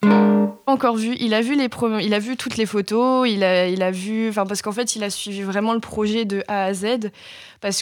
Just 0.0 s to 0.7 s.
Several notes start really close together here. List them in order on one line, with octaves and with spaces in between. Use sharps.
G#3 D4 A#4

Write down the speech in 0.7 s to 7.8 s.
encore vu. Il a vu les il a vu toutes les photos. Il a, il a vu, enfin parce qu'en fait il a suivi vraiment le projet de A à Z. Parce